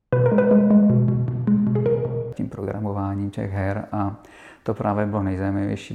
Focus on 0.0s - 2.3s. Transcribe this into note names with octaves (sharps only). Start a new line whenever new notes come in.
B2 B4
A#4
G#3
B4
G#3
G#3
B2
B2
B2
G#3
B2
G#4
B2 A#4
B2